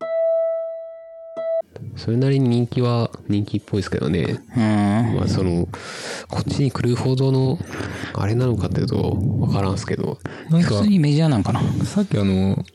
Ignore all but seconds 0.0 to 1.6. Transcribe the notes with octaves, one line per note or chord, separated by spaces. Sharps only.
E5
E5